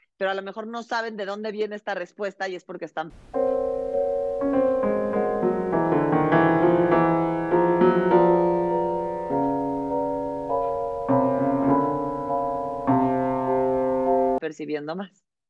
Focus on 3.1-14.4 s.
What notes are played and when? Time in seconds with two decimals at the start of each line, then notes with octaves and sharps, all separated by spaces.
3.34 C4 A#4 C#5 F#5
3.93 A#4 C#5 F#5
4.41 C#4
4.53 C4 A#4 C#5 F#5
4.83 G#3
5.13 G#3 A#4 C#5 F#5
5.43 F#3
5.72 E3 G#4 C5 D#5 F#5 A#5
5.92 D3
6.12 D#3
6.31 E3 G#4 C5 D#5 F#5 A#5
6.62 F3
6.91 E3 G#4 C5 D#5 F#5 A#5
7.51 F3 G#4 C5 D#5 F#5 A#5
7.81 F#3
8.11 F3 G#4 B4 D5 F#5 A#5
8.70 G#4 B4 D5 F#5 A#5
9.30 C#3 G#4 B4 D5 F#5 A#5
9.90 G#4 B4 D5 F#5 A#5
10.49 A#4 C#5 F5 G#5 B5
11.09 C3 A#4 C#5 F5 G#5 B5
11.38 C#3
11.62 C#3
11.68 D3 A#4 C#5 F5 G#5 B5
12.27 A#4 C#5 F5 G#5 B5
12.87 C3 G4 C5 F5 A5
13.47 G4 C5 F5 A5
14.06 G4 C5 F5 A5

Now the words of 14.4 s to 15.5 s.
percibiendo más,